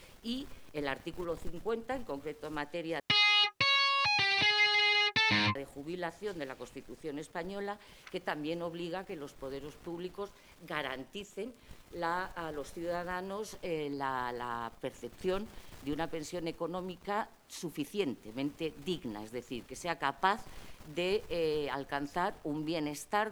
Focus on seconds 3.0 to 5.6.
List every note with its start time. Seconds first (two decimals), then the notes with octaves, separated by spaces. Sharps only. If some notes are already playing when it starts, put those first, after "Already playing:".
3.10 G#4
3.61 C#5
4.06 G#5
4.19 G4
4.42 G#4
5.17 A4
5.31 G#2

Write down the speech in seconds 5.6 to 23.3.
de jubilación de la Constitución española, que también obliga a que los poderes públicos garanticen a los ciudadanos eh, la, percepción de una pensión económica suficientemente digna, es decir, que sea capaz de eh, alcanzar un bienestar